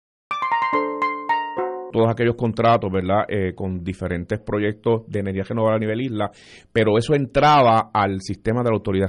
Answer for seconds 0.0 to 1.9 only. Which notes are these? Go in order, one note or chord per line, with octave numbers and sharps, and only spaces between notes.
D6
C6
A#5
C6
D4 A4 C5 C6
C6
A#5
F#4 C5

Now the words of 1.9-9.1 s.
todos aquellos contratos, ¿verdad? Eh, con diferentes proyectos de energía renovable a nivel isla, pero eso entraba al sistema de la autoridad,